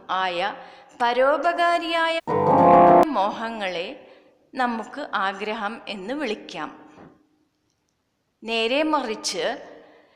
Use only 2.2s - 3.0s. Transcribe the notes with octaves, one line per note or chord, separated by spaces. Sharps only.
G2 D3 B4 A#5
F3 G#3 C4 C#4
F3 D5 E5
C4 D4 C#5 D5
D4 F4 A#4 E5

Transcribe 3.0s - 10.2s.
മോഹങ്ങളെ നമുക്ക് ആഗ്രഹം എന്ന് വിളിക്കാം. നേരെ മറിച്ച്